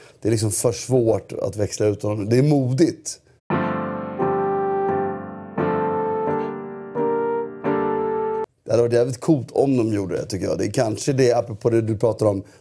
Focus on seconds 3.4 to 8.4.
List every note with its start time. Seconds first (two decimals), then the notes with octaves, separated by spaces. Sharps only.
3.50 G2 D3 F3 A3 C4
4.19 G2 D3 F3 A3 C4 G4
4.88 G2 D3 F3 A3 C4
5.58 G2 D3 F3 A3 C4 A4
6.26 D3 G3 A#3 D4 G4
6.95 D3 G3 A#3 D4 G4 A#4
7.64 D3 G3 A#3 D4 G4 A4